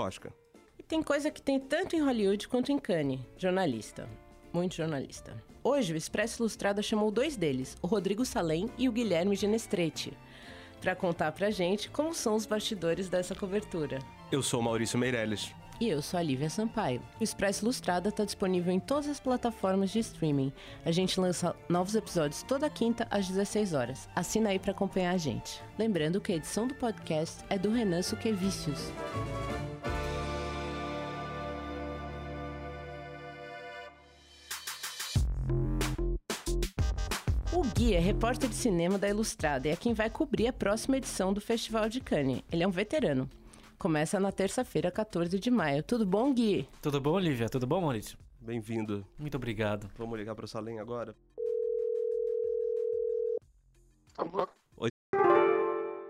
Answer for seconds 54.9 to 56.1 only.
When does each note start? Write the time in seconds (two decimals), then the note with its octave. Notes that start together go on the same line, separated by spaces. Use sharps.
55.13 G4
55.19 G#4
55.24 F4
55.30 D5
55.35 A4